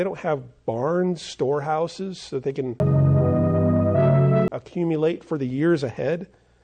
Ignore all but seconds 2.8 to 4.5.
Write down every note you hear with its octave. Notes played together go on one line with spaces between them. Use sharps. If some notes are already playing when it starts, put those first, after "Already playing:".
Already playing: F#2 C#3 E3 G#3 D#5
G2 E3 G3 B3
C#3 F#3 A3 E5
E5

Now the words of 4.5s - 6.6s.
accumulate for the years ahead.